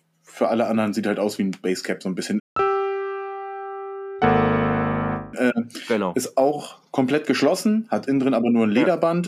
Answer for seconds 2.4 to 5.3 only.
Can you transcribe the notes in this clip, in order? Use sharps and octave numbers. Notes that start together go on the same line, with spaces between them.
G4 E6
G#1 A#3 A4 F#5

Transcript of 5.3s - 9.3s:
Äh, genau. Ist auch komplett geschlossen, hat innen drin aber nur ein Lederband.